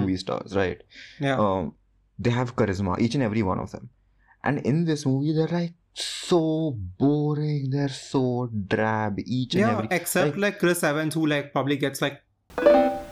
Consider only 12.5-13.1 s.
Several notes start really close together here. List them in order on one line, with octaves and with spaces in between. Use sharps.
B4 E4 D5 B3 C4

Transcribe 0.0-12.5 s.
movie stars, right? Yeah. um, they have charisma, each and every one of them. And in this movie, they're like so boring. They're so drab. Each and yeah, every except like, Chris Evans, who like probably gets like